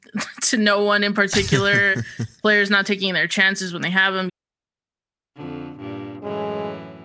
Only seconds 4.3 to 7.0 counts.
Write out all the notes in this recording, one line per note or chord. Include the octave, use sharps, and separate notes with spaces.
F2 D3
G2 A#2
F#2 A2 E3 G#3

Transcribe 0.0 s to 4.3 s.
to no one in particular. Players not taking their chances when they have them.